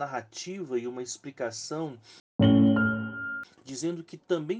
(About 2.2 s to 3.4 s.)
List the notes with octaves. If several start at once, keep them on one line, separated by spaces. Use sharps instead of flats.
A2 C#4 F#7 G7
F6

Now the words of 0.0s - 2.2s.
narrativa e uma explicação,